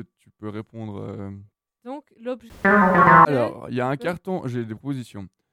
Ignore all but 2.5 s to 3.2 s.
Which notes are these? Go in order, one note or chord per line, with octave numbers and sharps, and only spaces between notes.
G3
G#3
F#3
F3
C#6
E3 A#5 C6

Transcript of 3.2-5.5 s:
Alors, il y a un carton, j'ai des propositions.